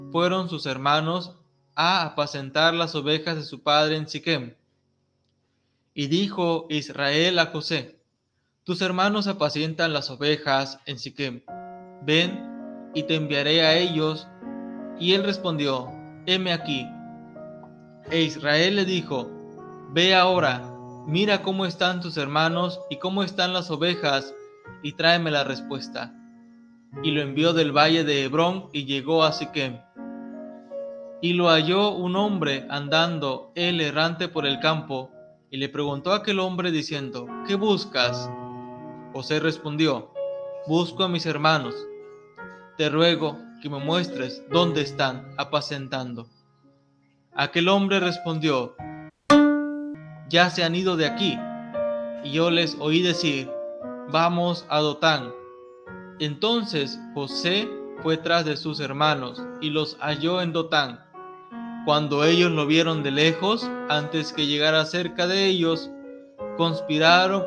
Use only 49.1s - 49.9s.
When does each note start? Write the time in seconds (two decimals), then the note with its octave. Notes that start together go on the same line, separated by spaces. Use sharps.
49.30 D4